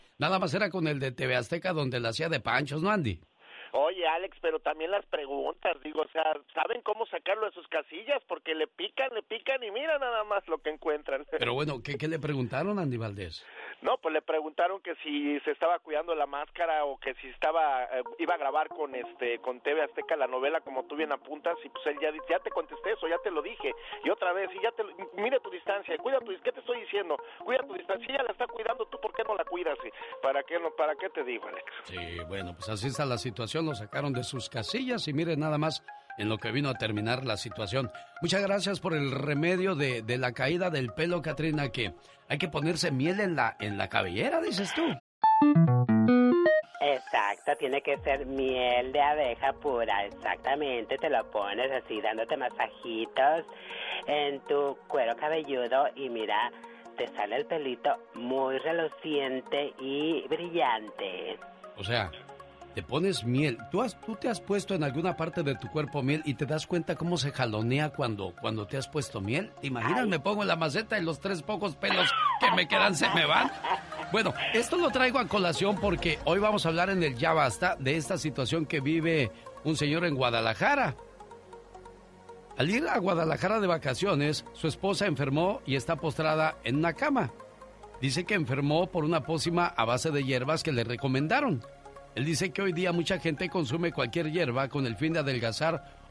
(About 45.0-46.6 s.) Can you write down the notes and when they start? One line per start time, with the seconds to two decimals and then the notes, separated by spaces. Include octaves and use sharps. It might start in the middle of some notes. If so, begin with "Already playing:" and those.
45.24 A5
45.42 D4
45.55 E3
45.67 B2
45.89 A2
46.08 B3
46.32 F4
46.46 D#5